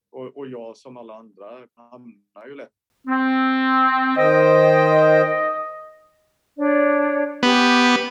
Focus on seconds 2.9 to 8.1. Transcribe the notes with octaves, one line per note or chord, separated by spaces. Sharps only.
C4
D#3 C5 D#5 G5
D4 C#5 D5
B3 G4 D6